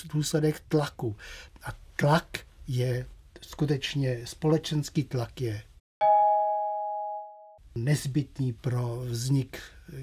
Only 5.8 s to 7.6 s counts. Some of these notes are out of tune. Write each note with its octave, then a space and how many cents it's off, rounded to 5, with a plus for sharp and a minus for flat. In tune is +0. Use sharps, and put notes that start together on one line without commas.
D#5 +25 G#5 +0